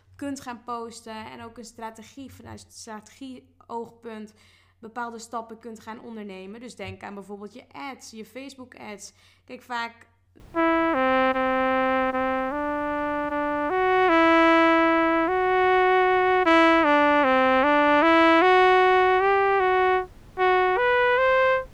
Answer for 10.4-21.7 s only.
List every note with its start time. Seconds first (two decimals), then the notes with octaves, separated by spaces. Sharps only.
10.56 E4
10.94 C4
11.34 C4
12.13 C4
12.52 D4
13.30 D4
13.70 F#4
14.09 E4
15.28 F#4
16.46 E4
16.84 D4
17.24 C4
17.64 D4
18.03 E4
18.42 F#4
19.21 G4
19.60 F#4
20.39 F#4
20.78 B4
21.18 C5